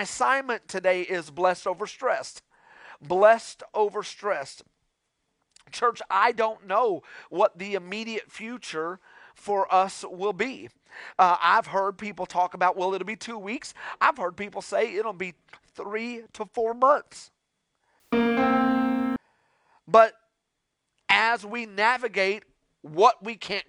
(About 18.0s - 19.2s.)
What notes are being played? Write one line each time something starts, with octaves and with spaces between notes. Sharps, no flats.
A#3
C4